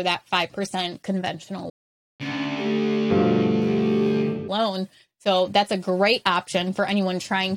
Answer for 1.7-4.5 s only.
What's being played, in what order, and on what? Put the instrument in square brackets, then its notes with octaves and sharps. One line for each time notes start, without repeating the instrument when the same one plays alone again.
[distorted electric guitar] D2 [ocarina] C#4
[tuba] A3 [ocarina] G4
[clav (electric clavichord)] G2 B2 F3
[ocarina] G4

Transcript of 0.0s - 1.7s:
that 5% conventional